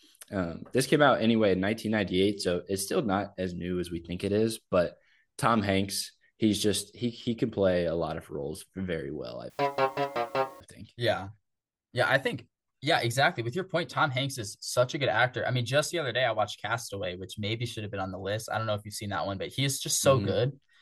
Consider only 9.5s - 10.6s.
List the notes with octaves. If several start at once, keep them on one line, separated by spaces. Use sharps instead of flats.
C#3
C3
C#3
A#2
C3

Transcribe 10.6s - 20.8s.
think. Yeah. Yeah, I think, yeah, exactly. With your point, Tom Hanks is such a good actor. I mean, just the other day I watched Castaway, which maybe should have been on the list. I don't know if you've seen that one, but he is just so hmm good